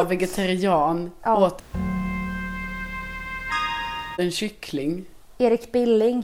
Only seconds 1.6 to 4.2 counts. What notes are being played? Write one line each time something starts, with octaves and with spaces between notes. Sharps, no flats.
D#1 F#3 A3 C5
A#5 D#6 G#6 A#6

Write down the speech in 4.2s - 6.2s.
en kyckling. Erik Billing.